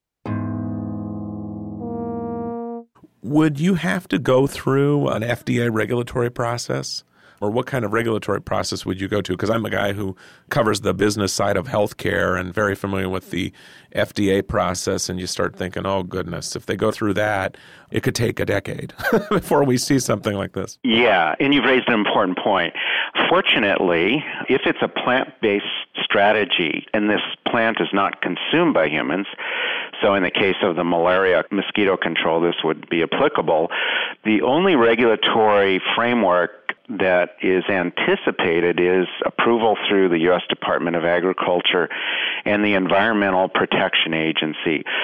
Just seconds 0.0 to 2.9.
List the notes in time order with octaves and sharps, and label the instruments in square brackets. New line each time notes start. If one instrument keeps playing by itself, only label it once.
[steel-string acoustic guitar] E2 G#2
[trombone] A#3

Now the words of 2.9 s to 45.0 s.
would you have to go through an FDA regulatory process? Or what kind of regulatory process would you go to? Because I'm a guy who covers the business side of healthcare and very familiar with the FDA process. And you start thinking, oh, goodness, if they go through that, it could take a decade before we see something like this. Yeah, and you've raised an important point. Fortunately, if it's a plant based strategy and this plant is not consumed by humans, so in the case of the malaria mosquito control, this would be applicable. The only regulatory framework that is anticipated is approval through the U.S. Department of Agriculture and the Environmental Protection Agency.